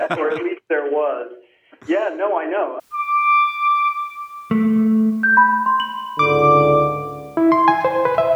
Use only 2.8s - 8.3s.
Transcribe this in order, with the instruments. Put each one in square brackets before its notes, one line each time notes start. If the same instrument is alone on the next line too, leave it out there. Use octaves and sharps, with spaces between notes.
[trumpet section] D6
[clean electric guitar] A3
[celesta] G6
B5
C6
F#7
[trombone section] C#2 G#2 D3 [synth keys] D6
[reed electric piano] E4
C6
G#5
C5
B4
E5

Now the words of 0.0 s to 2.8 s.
or at least there was. Yeah, no, I know.